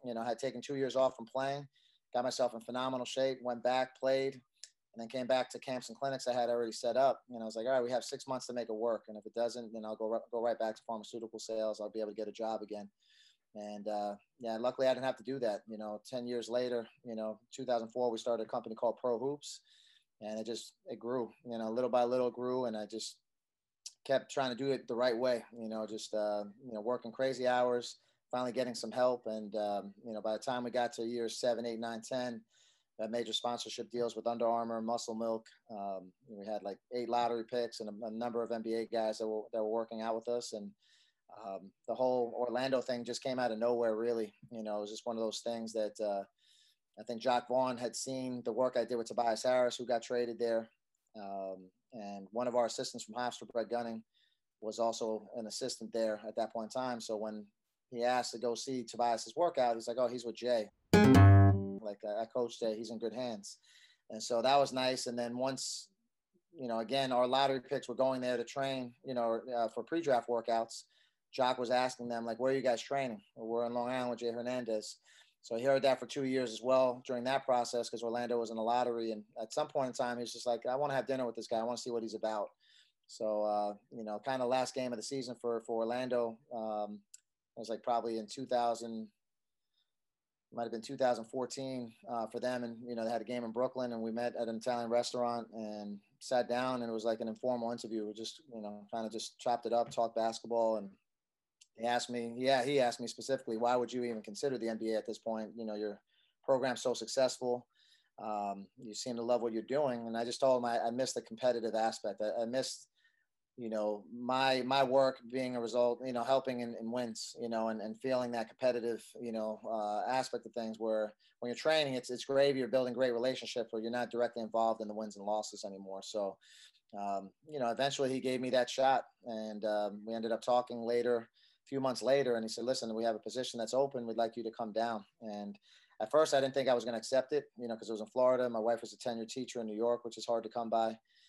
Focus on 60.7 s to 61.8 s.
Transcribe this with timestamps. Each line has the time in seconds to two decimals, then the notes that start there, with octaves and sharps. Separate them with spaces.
60.93 G#3
61.04 C3
61.14 G2